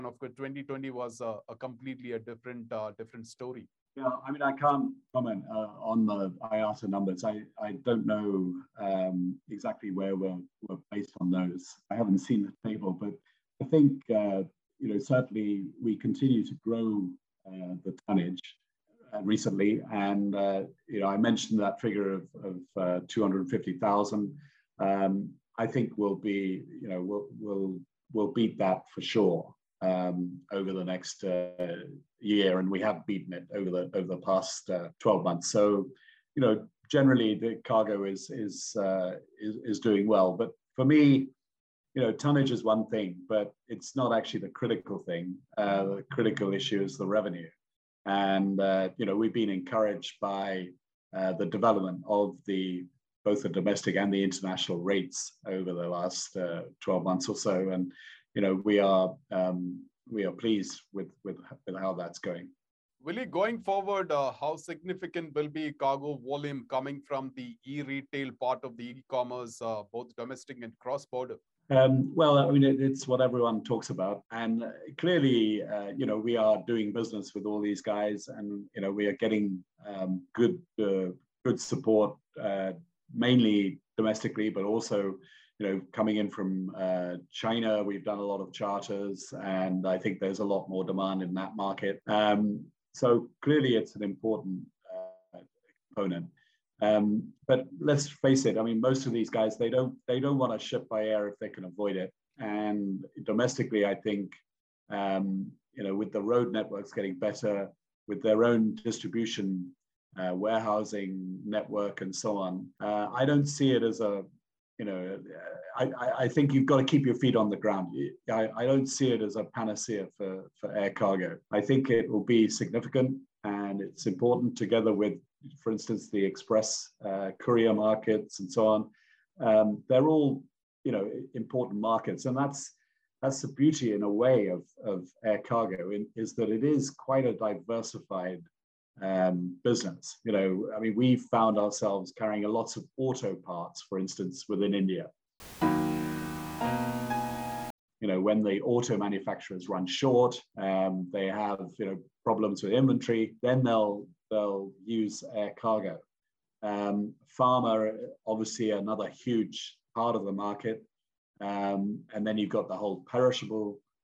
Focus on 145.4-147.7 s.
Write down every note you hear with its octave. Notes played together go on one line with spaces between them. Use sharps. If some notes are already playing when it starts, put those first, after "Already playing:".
D#2 D#3 F#3 A#3 B5
B2 A#3 A#5
G#5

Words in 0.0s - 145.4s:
Of course, 2020 was a, a completely a different uh, different story. Yeah, I mean, I can't comment uh, on the IATA numbers. I, I don't know um, exactly where we're, we're based on those. I haven't seen the table, but I think, uh, you know, certainly we continue to grow uh, the tonnage recently. And, you know, I mentioned that figure of, of uh, 250,000. Um, I think we'll be, you know, we'll, we'll, we'll beat that for sure um, over the next uh, year, and we have beaten it over the over the past uh, 12 months. So, you know, generally the cargo is is, uh, is is doing well. But for me, you know, tonnage is one thing, but it's not actually the critical thing. Uh, the critical issue is the revenue, and uh, you know, we've been encouraged by uh, the development of the both the domestic and the international rates over the last 12 months or so, and you know, we are um, we are pleased with, with with how that's going. Will it going forward? Uh, how significant will be cargo volume coming from the e-retail part of the e-commerce, uh, both domestic and cross-border? Um, well, I mean, it, it's what everyone talks about, and clearly, uh, you know, we are doing business with all these guys, and you know, we are getting um, good uh, good support, uh, mainly domestically, but also you know, coming in from uh, China, we've done a lot of charters, and I think there's a lot more demand in that market. Um, so clearly, it's an important uh, component. Um, but let's face it. I mean, most of these guys they don't they don't want to ship by air if they can avoid it. And domestically, I think um, you know, with the road networks getting better, with their own distribution uh, warehousing network and so on. Uh, I don't see it as a you know, I, I think you've got to keep your feet on the ground. I, I don't see it as a panacea for, for air cargo. I think it will be significant and it's important together with, for instance, the express uh, courier markets and so on. Um, they're all, you know, important markets. And that's, that's the beauty in a way of, of air cargo in, is that it is quite a diversified um, business. You know, I mean, we found ourselves carrying a lots of auto parts, for instance, within India.